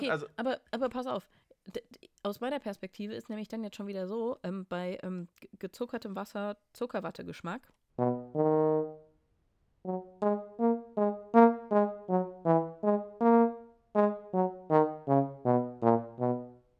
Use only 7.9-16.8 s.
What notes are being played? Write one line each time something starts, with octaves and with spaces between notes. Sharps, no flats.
B2
D#3
F#3
G#3
A#3
G#3
A#3
G#3
F#3
E3
G#3
A#3
G#3
F#3
D#3
C#3
B2
A#2
B2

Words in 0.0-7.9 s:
Ja, okay. also, aber, aber pass auf. aus meiner Perspektive ist nämlich dann jetzt schon wieder so, ähm, bei ähm, gezuckertem Wasser Zuckerwatte-Geschmack.